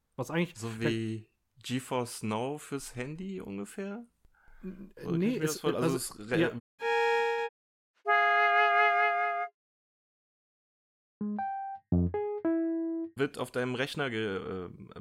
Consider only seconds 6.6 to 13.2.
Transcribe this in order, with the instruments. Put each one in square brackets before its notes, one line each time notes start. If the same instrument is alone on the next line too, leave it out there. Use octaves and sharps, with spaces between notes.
[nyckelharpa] A#4 G#5
[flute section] G#4 F5
[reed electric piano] G#3
G5
F2
G#4
E4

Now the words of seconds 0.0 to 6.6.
Was eigentlich So wie GeForce Now fürs Handy ungefähr? Oder nee, es, also, also, es ja.